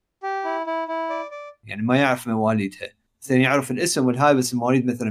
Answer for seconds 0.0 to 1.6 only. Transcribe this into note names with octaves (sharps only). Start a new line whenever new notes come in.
G4
E4
E4
E4
D5
D5